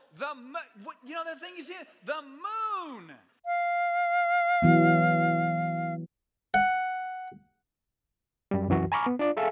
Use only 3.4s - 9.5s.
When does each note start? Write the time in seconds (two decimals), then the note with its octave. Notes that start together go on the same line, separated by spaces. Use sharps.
3.46 F5
4.62 E3 F#3 B3
6.54 F#5
8.51 F#2 G3
8.68 C2 F#2 E3 F#4
8.92 G#5 A#5 B5 C#6 D6 F6
9.06 B3
9.19 D4 F4 D5
9.37 G#4 A4 E5 F5 G#5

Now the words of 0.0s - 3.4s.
The mo- you know the thing you see, the moon.